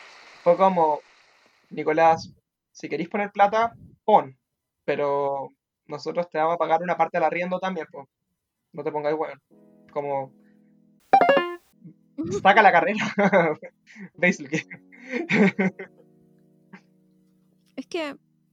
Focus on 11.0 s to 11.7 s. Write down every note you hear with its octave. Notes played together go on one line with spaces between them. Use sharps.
G5
F5
C#5
F4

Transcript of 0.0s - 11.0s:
fue como, Nicolás, si queréis poner plata, pon, pero nosotros te vamos a pagar una parte del arriendo también, pues. No te pongáis bueno. Como,